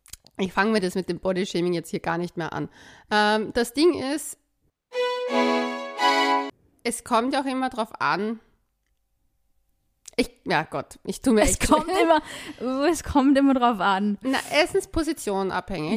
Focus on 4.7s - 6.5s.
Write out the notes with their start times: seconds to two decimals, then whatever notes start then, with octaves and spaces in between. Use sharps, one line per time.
4.94 B4
5.29 B3 E4 G#4 C#5
5.98 C#4 E4 G#4 F#5 B5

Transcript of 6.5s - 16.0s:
es kommt ja auch immer drauf an. Ich, ja Gott, ich tue mir Es echt kommt immer, es kommt immer drauf an. Na, erstens positionabhängig.